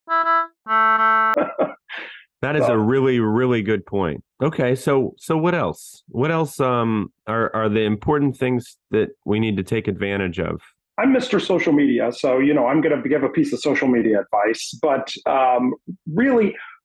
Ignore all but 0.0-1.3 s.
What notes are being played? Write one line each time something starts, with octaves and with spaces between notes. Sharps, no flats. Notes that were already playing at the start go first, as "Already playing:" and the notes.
E4
E4
A3
A3